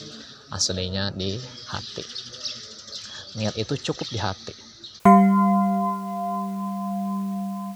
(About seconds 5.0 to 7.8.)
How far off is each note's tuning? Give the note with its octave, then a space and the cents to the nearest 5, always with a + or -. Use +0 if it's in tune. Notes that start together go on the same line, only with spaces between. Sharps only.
G3 +0 F5 +0 C6 -35